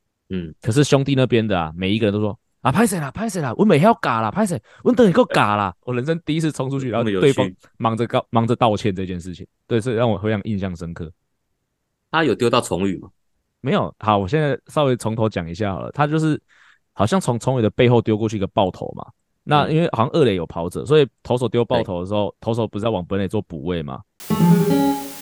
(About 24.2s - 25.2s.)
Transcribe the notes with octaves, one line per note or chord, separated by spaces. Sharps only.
A3
F3
G#3
G3
C#4